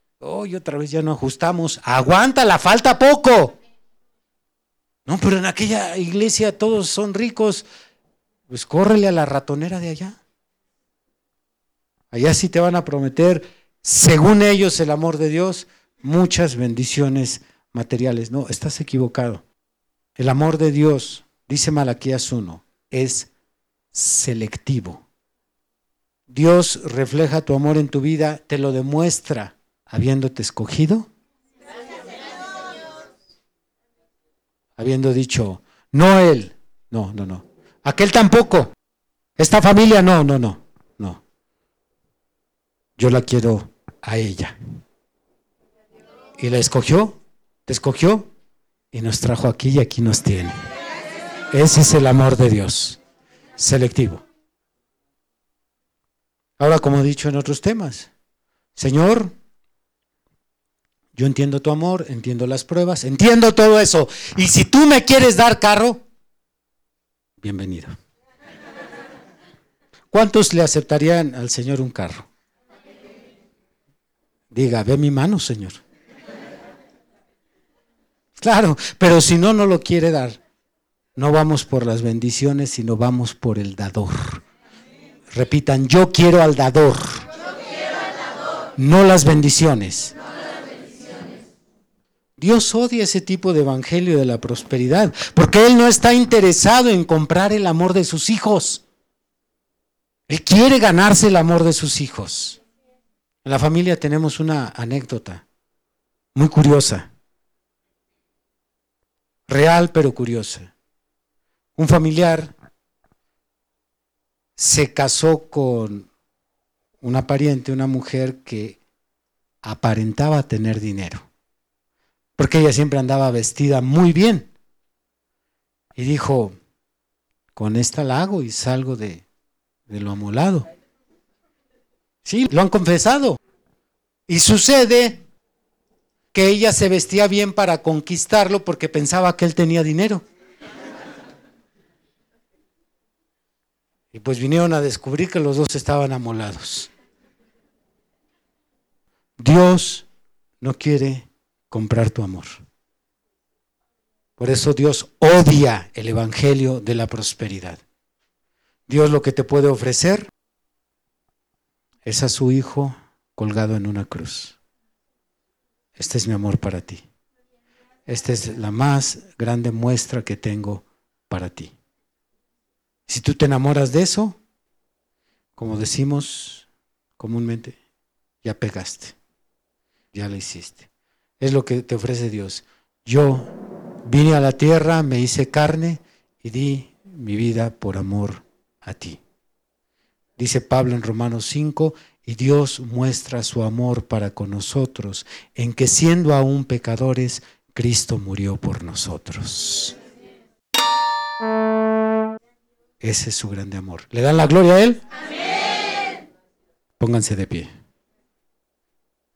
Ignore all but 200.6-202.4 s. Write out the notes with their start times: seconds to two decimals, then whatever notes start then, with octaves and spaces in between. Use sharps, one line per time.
200.74 D5 A#5
201.41 A3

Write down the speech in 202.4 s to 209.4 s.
Ese es su grande amor. ¿Le dan la gloria a Él? Amén. Pónganse de pie.